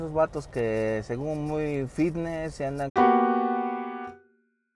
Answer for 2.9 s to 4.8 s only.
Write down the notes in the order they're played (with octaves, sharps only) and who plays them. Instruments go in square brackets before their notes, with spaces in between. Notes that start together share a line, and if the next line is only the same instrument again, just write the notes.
[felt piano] A#3 B3 F#4 G4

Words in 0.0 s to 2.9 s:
de esos vatos que según muy fitness se andan